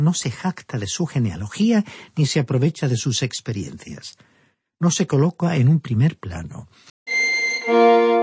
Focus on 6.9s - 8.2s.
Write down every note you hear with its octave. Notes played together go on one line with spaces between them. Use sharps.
C7
A#3 F4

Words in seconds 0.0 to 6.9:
no se jacta de su genealogía ni se aprovecha de sus experiencias. No se coloca en un primer plano.